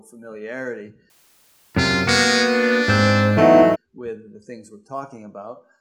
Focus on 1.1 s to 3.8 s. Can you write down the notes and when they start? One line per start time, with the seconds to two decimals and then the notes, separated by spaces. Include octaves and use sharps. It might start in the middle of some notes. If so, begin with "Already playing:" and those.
1.76 F#2 C3 F4
2.07 G#3 A#3 B3 F#4
2.54 D4
2.88 G#2 C4
3.37 E3 F#3 A3 B3 D#4 E4